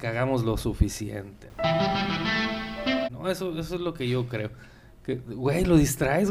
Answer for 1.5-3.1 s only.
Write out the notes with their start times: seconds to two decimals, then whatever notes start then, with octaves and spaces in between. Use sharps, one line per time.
1.59 E5
1.64 E3 G5
1.80 G3
1.95 G3
2.10 E3
2.25 A3
2.76 D5
2.86 C4 E5